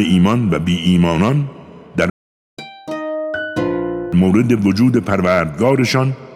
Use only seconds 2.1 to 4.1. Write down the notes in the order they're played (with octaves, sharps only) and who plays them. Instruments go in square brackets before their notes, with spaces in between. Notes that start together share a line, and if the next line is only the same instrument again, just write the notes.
[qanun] G5
D#4 D#5
[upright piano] F#6
[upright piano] A#1 [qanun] F3 F4 B4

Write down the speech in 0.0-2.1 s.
ایمان و بی ایمانان در